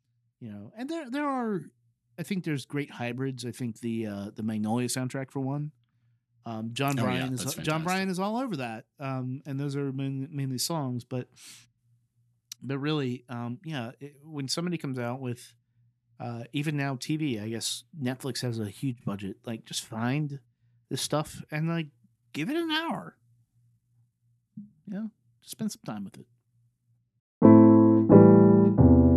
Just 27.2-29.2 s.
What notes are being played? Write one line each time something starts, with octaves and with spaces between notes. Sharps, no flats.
A2 A3 C4 E4
A2 E3 G3
E2 C3 E3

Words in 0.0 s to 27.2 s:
you know and there there are i think there's great hybrids. I think the uh the magnolia soundtrack for one. Um john Oh, yeah, Brion is that's Jon Brion is all over that. Um and those are main, mainly songs but but really um yeah it, when somebody comes out with uh even now tv i guess netflix has a huge budget. Like just find this stuff and like give it an hour. You know just spend some time with it.